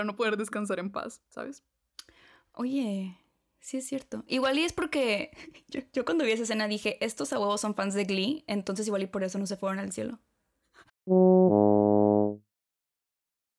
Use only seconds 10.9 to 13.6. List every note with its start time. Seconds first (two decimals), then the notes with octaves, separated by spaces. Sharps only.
11.10 F#3
11.49 G#2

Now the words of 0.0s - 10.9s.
no poder descansar en paz, ¿sabes? Oye, sí es cierto. Igual y es porque yo, cuando vi esa escena dije, estos abuelos son fans de Glee, entonces igual y por eso no se fueron al cielo.